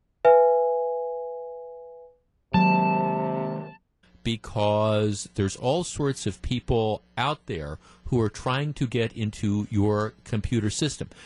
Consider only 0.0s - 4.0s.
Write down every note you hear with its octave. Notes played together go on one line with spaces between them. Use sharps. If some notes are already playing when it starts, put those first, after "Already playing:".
B4 E5 G#5
C3 D#3 F#3 G#3 A#3 A5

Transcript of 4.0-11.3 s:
because there's all sorts of people out there who are trying to get into your computer system.